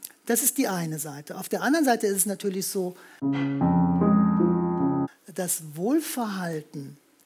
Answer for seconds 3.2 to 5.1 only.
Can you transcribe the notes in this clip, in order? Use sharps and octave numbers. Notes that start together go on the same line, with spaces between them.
C#3
F2
G#3
F3
C#3